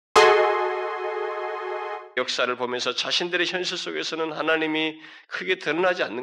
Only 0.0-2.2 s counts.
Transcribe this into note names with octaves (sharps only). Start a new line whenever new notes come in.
F#4 G#4 A4 D#5 G#5 C6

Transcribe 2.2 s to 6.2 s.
역사를 보면서 자신들의 현실 속에서는 하나님이 크게 드러나지 않는